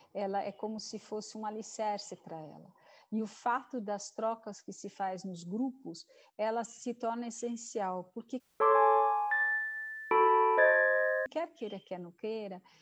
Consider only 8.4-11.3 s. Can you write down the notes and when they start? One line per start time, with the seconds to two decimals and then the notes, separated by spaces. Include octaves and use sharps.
8.60 A4 C#5 A5 C6 D6
8.75 G#5
9.31 A6
10.11 F#4 A4 A5 B5 D7
10.58 C5 D#5 G#6 A6